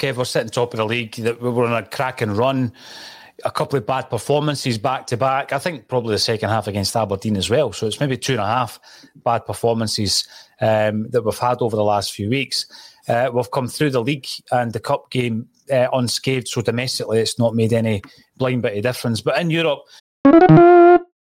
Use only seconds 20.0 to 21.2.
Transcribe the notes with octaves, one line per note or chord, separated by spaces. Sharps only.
C#4
E4
F#4
D#3
F4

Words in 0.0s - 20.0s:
Kev, we're sitting top of the league. That we were on a cracking run. A couple of bad performances back to back. I think probably the second half against Aberdeen as well. So it's maybe two and a half bad performances um, that we've had over the last few weeks. Uh, we've come through the league and the cup game uh, unscathed. So domestically, it's not made any blind bit of difference. But in Europe,